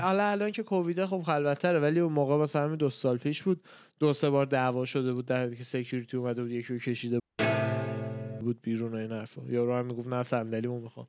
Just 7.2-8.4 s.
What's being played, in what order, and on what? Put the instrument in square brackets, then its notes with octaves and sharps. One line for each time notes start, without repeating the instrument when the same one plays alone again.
[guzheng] A2 C3 A4 G#5